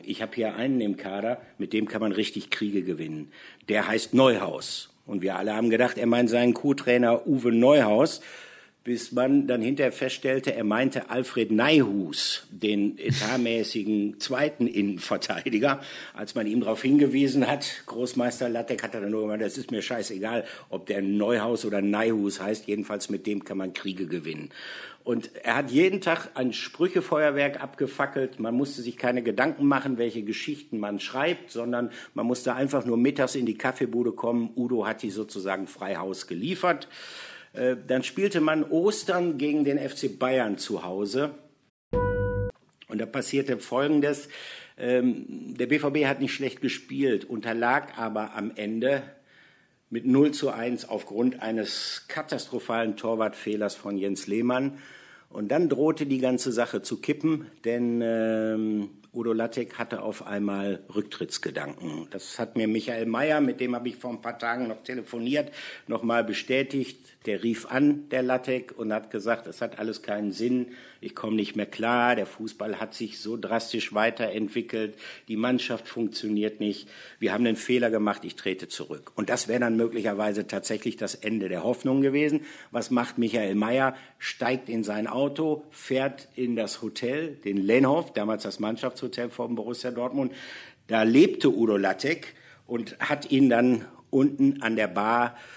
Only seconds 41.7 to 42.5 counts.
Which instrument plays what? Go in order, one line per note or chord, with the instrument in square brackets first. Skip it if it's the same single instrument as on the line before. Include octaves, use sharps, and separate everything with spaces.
[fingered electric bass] G#1 G2 [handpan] B4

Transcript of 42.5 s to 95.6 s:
Und da passierte Folgendes. Ähm, der BVB hat nicht schlecht gespielt, unterlag aber am Ende mit 0 zu 1 aufgrund eines katastrophalen Torwartfehlers von Jens Lehmann. Und dann drohte die ganze Sache zu kippen, denn ähm, Udo Lattek hatte auf einmal Rücktrittsgedanken. Das hat mir Michael Mayer, mit dem habe ich vor ein paar Tagen noch telefoniert, nochmal bestätigt. Der rief an, der Lattek, und hat gesagt, es hat alles keinen Sinn, ich komme nicht mehr klar, der Fußball hat sich so drastisch weiterentwickelt, die Mannschaft funktioniert nicht, wir haben einen Fehler gemacht, ich trete zurück. Und das wäre dann möglicherweise tatsächlich das Ende der Hoffnung gewesen. Was macht Michael Mayer? Steigt in sein Auto, fährt in das Hotel, den Lenhof, damals das Mannschafts Hotel vom Borussia Dortmund. Da lebte Udo Lattek und hat ihn dann unten an der Bar